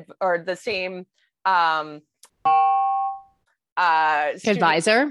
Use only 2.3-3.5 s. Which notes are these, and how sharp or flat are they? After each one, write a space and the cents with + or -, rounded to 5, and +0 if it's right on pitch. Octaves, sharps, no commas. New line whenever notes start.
G5 +0 C#6 -20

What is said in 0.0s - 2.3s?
or the same um